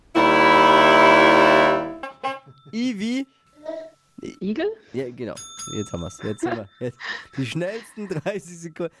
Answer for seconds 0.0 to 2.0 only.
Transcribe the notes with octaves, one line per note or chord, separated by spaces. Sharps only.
D#2 G3 E4